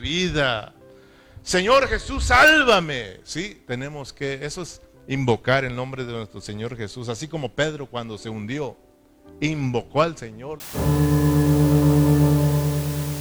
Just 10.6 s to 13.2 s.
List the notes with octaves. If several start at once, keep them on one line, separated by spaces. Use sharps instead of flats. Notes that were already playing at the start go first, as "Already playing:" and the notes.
D#2 D3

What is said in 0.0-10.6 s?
vida. Señor Jesús, sálvame. Sí, tenemos que, eso es invocar el nombre de nuestro Señor Jesús, así como Pedro cuando se hundió, invocó al Señor,